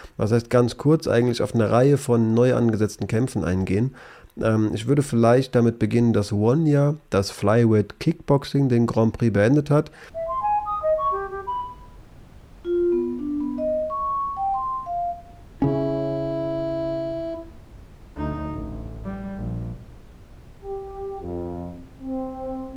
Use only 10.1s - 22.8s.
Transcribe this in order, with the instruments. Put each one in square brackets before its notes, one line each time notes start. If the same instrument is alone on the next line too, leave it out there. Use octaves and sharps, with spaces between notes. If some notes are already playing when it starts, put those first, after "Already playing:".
[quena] E5
C6
G#5
D#6
D#5
C#6
G4
G4
B5
[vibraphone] F4
B3
D4
B3
D#5
C#6
G5
C6
F5
[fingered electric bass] C#3 C#4 [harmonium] E4
[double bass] D2 D#4
A1
G3
A#1
[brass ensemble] G4
F2
C4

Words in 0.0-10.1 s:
was heißt ganz kurz eigentlich auf eine Reihe von neu angesetzten Kämpfen eingehen. Ähm, ich würde vielleicht damit beginnen, dass One das Flyweight Kickboxing den Grand Prix beendet hat